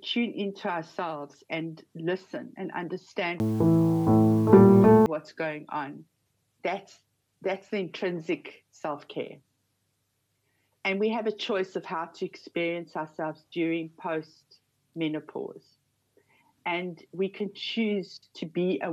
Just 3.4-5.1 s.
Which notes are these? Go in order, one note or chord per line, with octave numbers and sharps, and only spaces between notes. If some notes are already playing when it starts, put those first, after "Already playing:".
Already playing: A2
E3
A2
A3
A#2 G3
A3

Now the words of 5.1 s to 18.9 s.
what's going on. That's that's the intrinsic self care. And we have a choice of how to experience ourselves during post menopause. And we can choose to be a